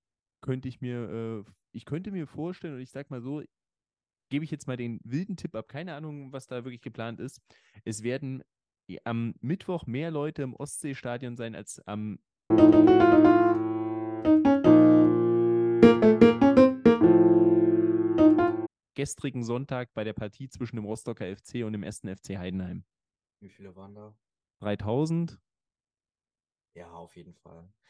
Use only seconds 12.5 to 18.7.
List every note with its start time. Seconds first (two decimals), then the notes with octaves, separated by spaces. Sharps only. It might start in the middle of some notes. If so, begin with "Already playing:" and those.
Already playing: A2 F3
12.58 D#4
12.72 D#4
12.87 F#4
13.00 F4
13.12 D#4
13.24 F4
14.25 D#4
14.45 C#4
14.64 A#2 F3 D#4
15.83 A#3
16.02 A3
16.21 A#3
16.41 C#4
16.57 C4
16.86 A#3
17.01 A2 F3
18.18 D#4
18.38 F4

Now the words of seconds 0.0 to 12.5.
könnte ich mir, äh, ich könnte mir vorstellen, und ich sag mal so, gebe ich jetzt mal den wilden Tipp ab, keine Ahnung, was da wirklich geplant ist. Es werden am Mittwoch mehr Leute im Ostseestadion sein als am